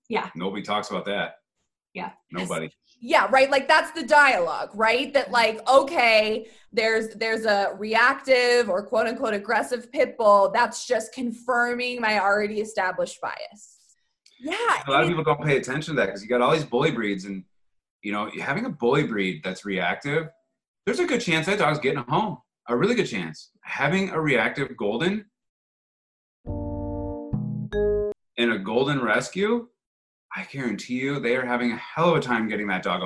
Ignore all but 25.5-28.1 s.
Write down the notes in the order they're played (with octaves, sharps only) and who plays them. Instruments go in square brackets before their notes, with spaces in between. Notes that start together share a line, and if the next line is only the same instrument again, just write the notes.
[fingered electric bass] D1 F#2 [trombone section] A#3 D4
[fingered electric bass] B2 D#3 G#3
[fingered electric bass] G#1 [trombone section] G#3 [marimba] G#4